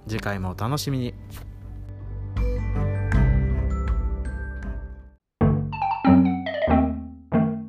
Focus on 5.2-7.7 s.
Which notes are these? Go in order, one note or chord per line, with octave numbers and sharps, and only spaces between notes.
A1 G2 D3 A3
A5
G5
A5
F#2 F#3 C4 G5
F#5
D#5
D5
D#5
D#2 D#3 A3 C4
F#2 D#3 A3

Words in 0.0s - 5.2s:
次回もお楽しみに。